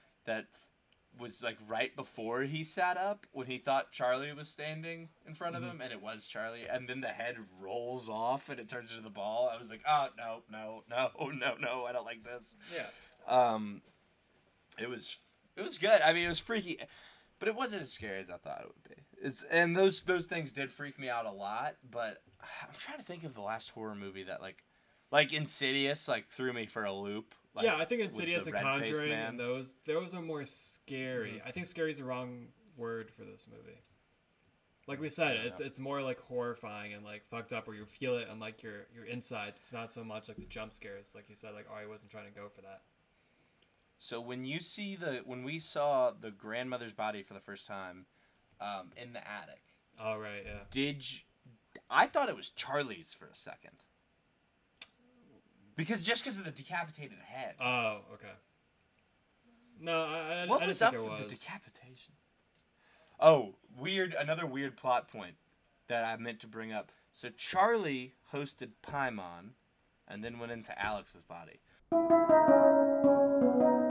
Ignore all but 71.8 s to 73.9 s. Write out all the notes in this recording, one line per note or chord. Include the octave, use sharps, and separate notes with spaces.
E4
E4
D#4
C#4
C#4
B3
D#4